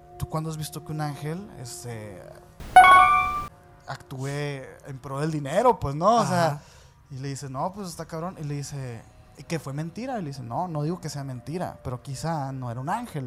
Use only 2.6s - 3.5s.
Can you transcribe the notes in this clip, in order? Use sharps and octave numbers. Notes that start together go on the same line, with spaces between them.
F#5
C#6
F#5
D6